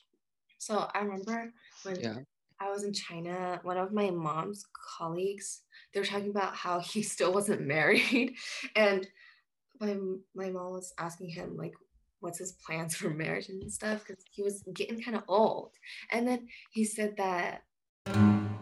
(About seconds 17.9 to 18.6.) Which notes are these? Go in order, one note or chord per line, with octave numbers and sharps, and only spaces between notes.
F2 G#2 G3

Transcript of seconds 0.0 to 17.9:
so i remember when yeah. I was in china one of my mom's colleagues they were talking about how he still wasn't married and my, my mom was asking him like what's his plans for marriage and stuff because he was getting kind of old and then he said that